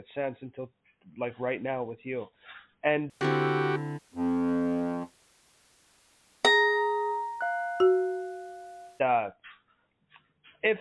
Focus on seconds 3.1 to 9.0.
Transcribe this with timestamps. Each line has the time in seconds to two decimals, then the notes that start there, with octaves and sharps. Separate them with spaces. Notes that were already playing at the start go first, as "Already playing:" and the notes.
3.21 D3 C4 E4 F#4 G4
4.14 F2
6.45 G#4 A#5
7.41 F5 F#6
7.80 F#4